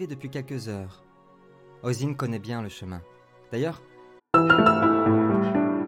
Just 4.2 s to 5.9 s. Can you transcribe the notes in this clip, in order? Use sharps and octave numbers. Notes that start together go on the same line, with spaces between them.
E3 E6
F6
A3
E6
E4
A2
G3
D4